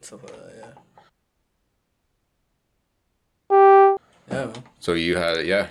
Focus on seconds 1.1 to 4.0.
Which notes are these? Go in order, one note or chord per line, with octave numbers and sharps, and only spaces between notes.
G4